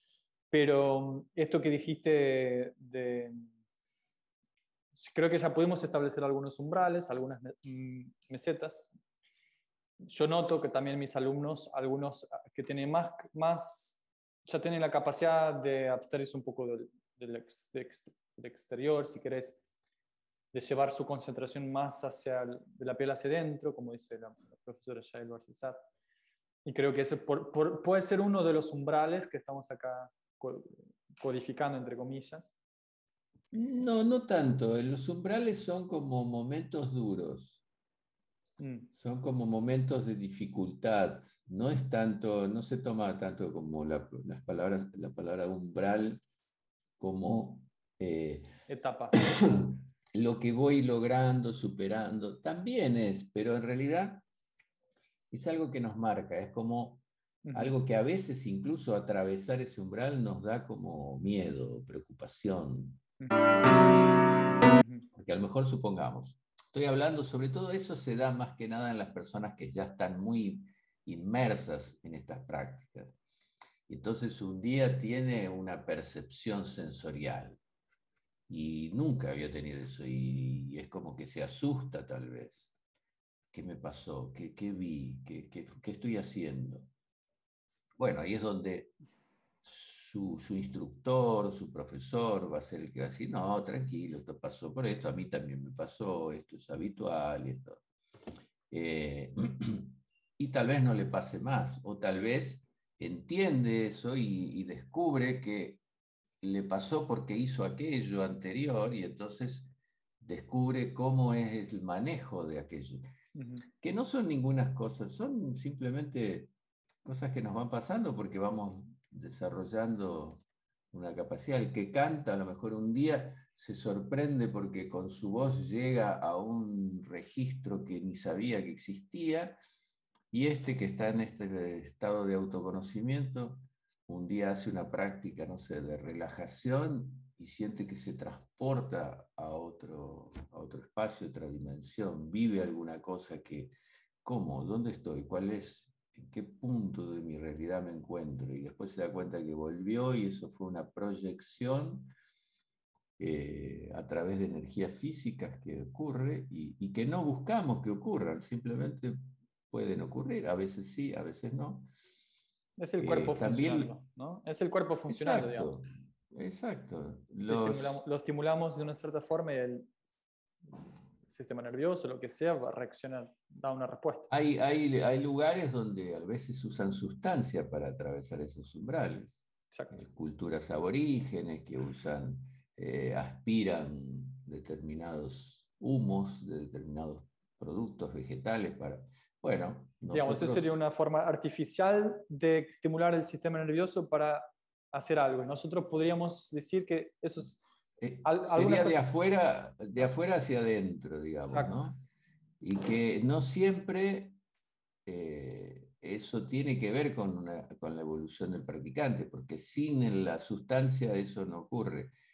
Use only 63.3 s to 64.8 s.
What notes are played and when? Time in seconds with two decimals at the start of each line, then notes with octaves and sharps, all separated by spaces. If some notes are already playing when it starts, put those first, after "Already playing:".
Already playing: A2 G3 D4
63.64 C3 F#3
64.62 C3 B3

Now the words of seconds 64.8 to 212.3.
porque a lo mejor supongamos, estoy hablando sobre todo eso se da más que nada en las personas que ya están muy inmersas en estas prácticas. Entonces un día tiene una percepción sensorial y nunca había tenido eso y, es como que se asusta tal vez. ¿Qué me pasó? ¿Qué, vi? ¿Qué, ¿Qué, estoy haciendo? Bueno, ahí es donde su, su, instructor, su profesor va a ser el que va a decir, no, tranquilo, esto pasó por esto, a mí también me pasó, esto es habitual, esto. Eh, y tal vez no le pase más, o tal vez entiende eso y descubre que le pasó porque hizo aquello anterior y entonces descubre cómo es el manejo de aquello. Que no son ninguna cosas, son simplemente cosas que nos van pasando porque vamos desarrollando una capacidad. El que canta a lo mejor un día se sorprende porque con su voz llega a un registro que ni sabía que existía y este que está en este estado de autoconocimiento un día hace una práctica, no sé, de relajación y siente que se transporta a otro, a otro espacio, otra dimensión, vive alguna cosa que, ¿cómo? ¿Dónde estoy? ¿Cuál es? ¿En qué punto de mi realidad me encuentro? Y después se da cuenta que volvió y eso fue una proyección eh, a través de energías físicas que ocurre y, y que no buscamos que ocurran, simplemente pueden ocurrir, a veces sí, a veces no. Es el cuerpo eh, funcionando, ¿no? Es el cuerpo funcionando, exacto, Exacto. Lo estimulamos de una cierta forma y el sistema nervioso, lo que sea, va a reaccionar, da una respuesta. Hay, hay, hay lugares donde a veces usan sustancia para atravesar esos umbrales. Eh, culturas aborígenes que usan, eh, aspiran determinados humos de determinados productos vegetales para bueno, Digamos, eso sería una forma artificial de estimular el sistema nervioso para hacer algo. Nosotros podríamos decir que eso es... Eh, sería de afuera, de afuera hacia adentro, digamos, ¿no? Y que no siempre eh, eso tiene que ver con, con la evolución del practicante, porque sin la sustancia eso no ocurre.